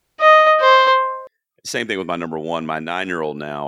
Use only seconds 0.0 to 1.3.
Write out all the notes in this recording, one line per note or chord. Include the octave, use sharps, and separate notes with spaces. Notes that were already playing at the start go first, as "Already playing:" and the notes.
D#5
C5